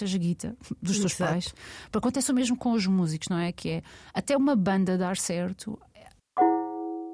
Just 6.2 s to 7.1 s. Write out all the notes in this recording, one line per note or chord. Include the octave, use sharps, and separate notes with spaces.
E4 G#4 C5 F#5 D6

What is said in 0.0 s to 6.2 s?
seja guita, dos teus Exato. pais. Porque acontece o mesmo com os músicos, não é? Que é até uma banda dar certo,